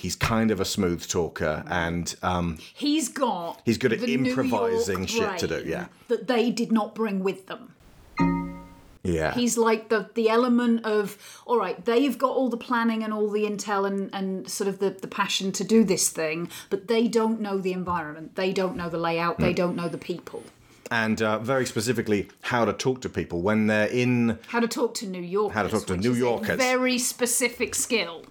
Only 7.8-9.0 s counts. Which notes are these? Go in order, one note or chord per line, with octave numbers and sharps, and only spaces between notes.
G#1 F3 C#4 A#5 D#6 C7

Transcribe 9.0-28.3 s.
yeah. He's like the the element of all right, they've got all the planning and all the intel and, and sort of the, the passion to do this thing, but they don't know the environment. They don't know the layout, they Mm. don't know the people. And uh, very specifically how to talk to people when they're in How to talk to New Yorkers. How to talk to New Yorkers. very specific skill.